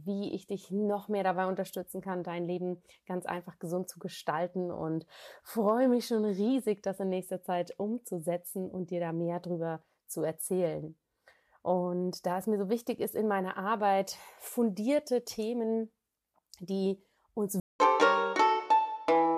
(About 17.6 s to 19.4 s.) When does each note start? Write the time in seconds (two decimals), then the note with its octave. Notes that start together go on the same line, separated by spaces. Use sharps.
17.80 G4 A4 C5
18.00 G3 A#4 C#5
18.36 F#4 A4
18.70 A5
19.08 E3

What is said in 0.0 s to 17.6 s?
wie ich dich noch mehr dabei unterstützen kann, dein Leben ganz einfach gesund zu gestalten und freue mich schon riesig, das in nächster Zeit umzusetzen und dir da mehr drüber zu erzählen. Und da es mir so wichtig ist in meiner Arbeit, fundierte Themen, die uns